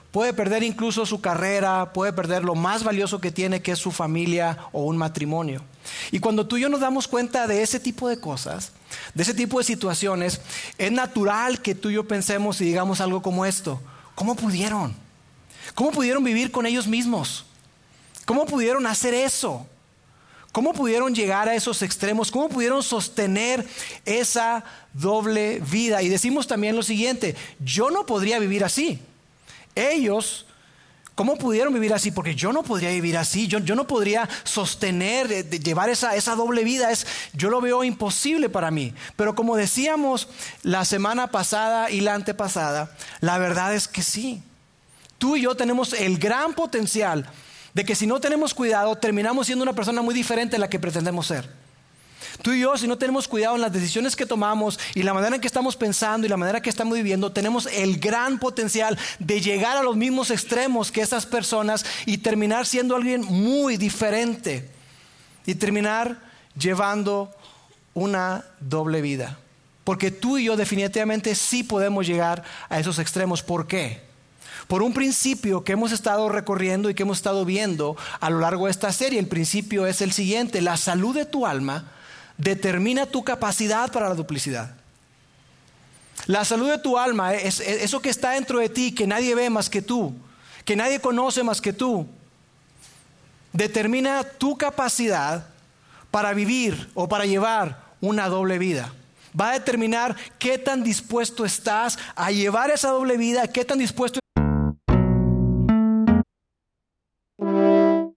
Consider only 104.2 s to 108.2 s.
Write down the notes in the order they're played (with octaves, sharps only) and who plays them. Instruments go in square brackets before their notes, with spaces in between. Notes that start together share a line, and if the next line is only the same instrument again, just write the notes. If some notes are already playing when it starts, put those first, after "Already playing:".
[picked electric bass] D2
A#1 B2 F#3
A3
F2 G#3 A#3
[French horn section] G3 E4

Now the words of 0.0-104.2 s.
Puede perder incluso su carrera, puede perder lo más valioso que tiene, que es su familia o un matrimonio. Y cuando tú y yo nos damos cuenta de ese tipo de cosas, de ese tipo de situaciones, es natural que tú y yo pensemos y digamos algo como esto. ¿Cómo pudieron? ¿Cómo pudieron vivir con ellos mismos? ¿Cómo pudieron hacer eso? ¿Cómo pudieron llegar a esos extremos? ¿Cómo pudieron sostener esa doble vida? Y decimos también lo siguiente, yo no podría vivir así. Ellos, ¿cómo pudieron vivir así? Porque yo no podría vivir así, yo, yo no podría sostener, de llevar esa, esa doble vida, es, yo lo veo imposible para mí. Pero como decíamos la semana pasada y la antepasada, la verdad es que sí. Tú y yo tenemos el gran potencial de que si no tenemos cuidado, terminamos siendo una persona muy diferente a la que pretendemos ser. Tú y yo, si no tenemos cuidado en las decisiones que tomamos y la manera en que estamos pensando y la manera en que estamos viviendo, tenemos el gran potencial de llegar a los mismos extremos que esas personas y terminar siendo alguien muy diferente y terminar llevando una doble vida. Porque tú y yo definitivamente sí podemos llegar a esos extremos. ¿Por qué? Por un principio que hemos estado recorriendo y que hemos estado viendo a lo largo de esta serie. El principio es el siguiente, la salud de tu alma determina tu capacidad para la duplicidad. La salud de tu alma es eso que está dentro de ti, que nadie ve más que tú, que nadie conoce más que tú, determina tu capacidad para vivir o para llevar una doble vida va a determinar qué tan dispuesto estás a llevar esa doble vida, qué tan dispuesto